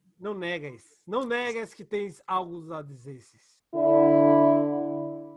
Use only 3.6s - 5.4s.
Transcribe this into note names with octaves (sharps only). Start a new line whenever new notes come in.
D3 E4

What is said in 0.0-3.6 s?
não negas. Não negas que tens algo a dizer.